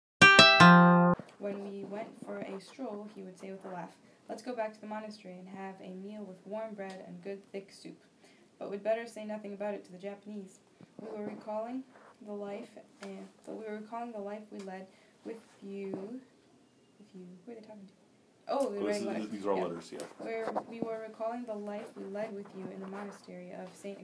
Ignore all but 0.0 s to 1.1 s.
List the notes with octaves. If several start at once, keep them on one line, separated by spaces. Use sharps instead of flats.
G4
E5
F3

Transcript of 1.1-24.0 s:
When we went for a stroll, he would say with a laugh, Let's go back to the monastery and have a meal with warm bread and good thick soup. But we'd better say nothing about it to the Japanese. We were recalling the life, and but we were recalling the life we led with you. With you, who are they talking to? Oh, they're Oh, writing is- letters. these are all Yeah. letters, yeah. Where we were recalling the life we led with you in the monastery of St.